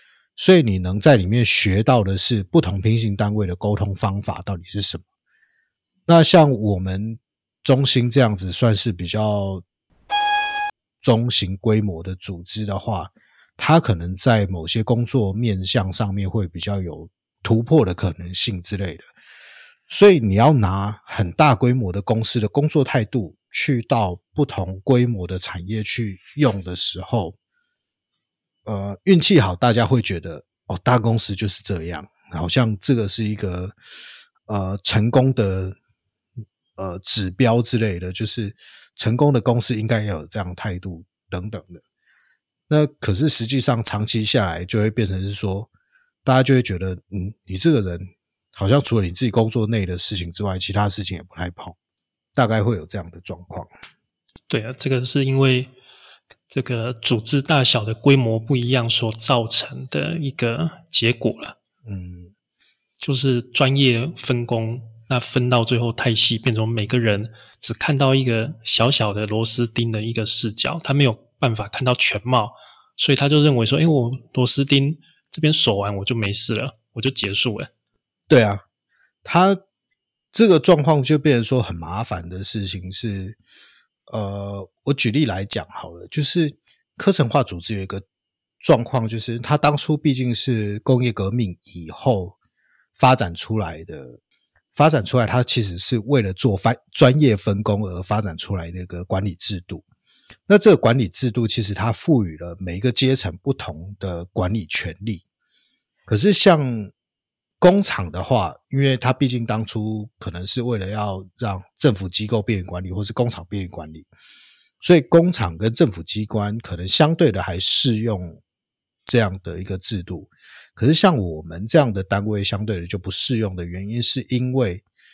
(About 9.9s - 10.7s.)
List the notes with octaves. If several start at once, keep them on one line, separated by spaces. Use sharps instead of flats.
G#5